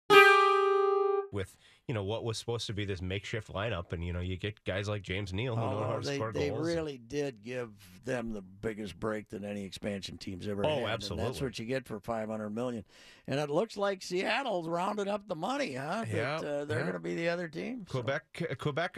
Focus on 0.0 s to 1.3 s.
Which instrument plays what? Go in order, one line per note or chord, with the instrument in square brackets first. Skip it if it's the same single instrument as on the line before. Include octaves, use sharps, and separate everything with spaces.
[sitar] G4 G#4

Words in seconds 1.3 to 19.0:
with you know what was supposed to be this makeshift lineup. And you know you get guys like James Neal who know how Oh, to they, score they goals. really did give them the biggest break that any expansion team's ever Oh, had. And that's what you get for five hundred million. And it looks like Seattle's rounding up the money, huh? Yeah, uh, they're yeah. going to be the other team. so- Quebec, Quebec